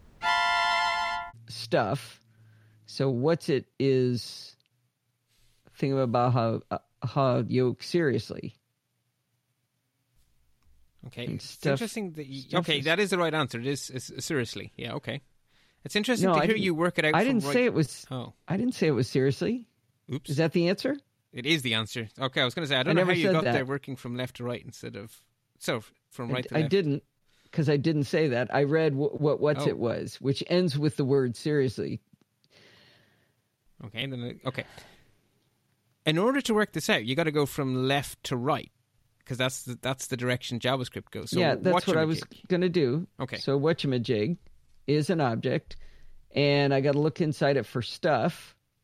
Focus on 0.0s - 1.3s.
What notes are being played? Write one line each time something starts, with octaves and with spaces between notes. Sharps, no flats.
F5 A5 B5 C6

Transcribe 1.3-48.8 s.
stuff. So what's it is thinking about how, uh, how yoke seriously. Okay. And It's stuff- interesting that you, Okay, that is the right answer. It is, is seriously. Yeah, okay. It's interesting No, to I hear you work it out I didn't right- say it was, Oh, I didn't say it was seriously. oops. Is that the answer? It is the answer. Okay, I was going to say I I don't know never how you got that. there working from left to right instead of so from I- right to I, didn't because I didn't say that. I read wh- what what's Oh. it was, which ends with the word seriously. Okay, then uh, okay. In order to work this out, you got to go from left to right because that's the, that's the direction JavaScript goes. So yeah, that's what I was going to do. Okay. So whatchamajig is an object, and I got to look inside it for stuff.